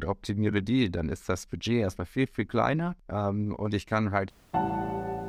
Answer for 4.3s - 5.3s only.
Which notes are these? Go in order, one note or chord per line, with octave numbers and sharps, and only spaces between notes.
A1 A2 G3 F#5 A5